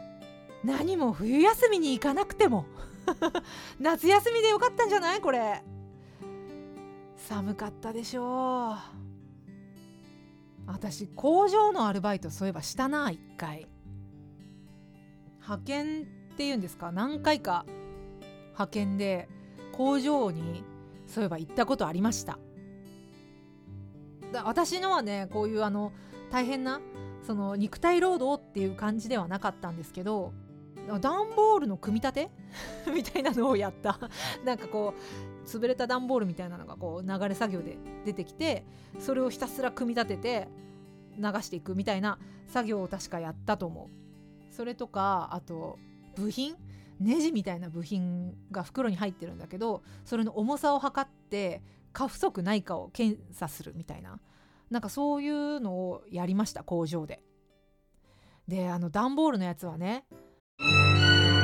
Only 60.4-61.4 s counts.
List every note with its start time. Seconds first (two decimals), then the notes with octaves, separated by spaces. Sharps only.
60.63 G2 D3 F3 E6
60.98 F#6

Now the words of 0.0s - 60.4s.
何も冬休みに行かなくても。夏休みでよかったんじゃない？これ。寒かったでしょう。私工場のアルバイトそういえばしたな一回。派遣っていうんですか？何回か派遣で工場にそういえば行ったことありました。だ私のはねこういうあの大変なその肉体労働っていう感じではなかったんですけど段ボールの組み立て？みたいなのをやった。なんかこう潰れた段ボールみたいなのがこう流れ作業で出てきてそれをひたすら組み立てて流していくみたいな作業を確かやったと思う。それとかあと部品？ネジみたいな部品が袋に入ってるんだけどそれの重さを測って過不足ないかを検査するみたいな。なんかそういうのをやりました工場で。であの段ボールのやつはね